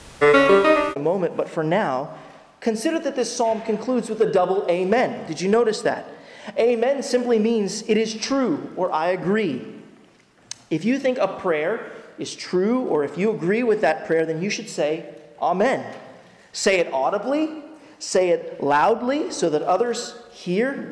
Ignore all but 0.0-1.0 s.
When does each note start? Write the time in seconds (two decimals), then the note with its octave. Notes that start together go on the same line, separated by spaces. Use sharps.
0.22 D3
0.34 C#4
0.49 G3
0.64 D#4
0.76 D4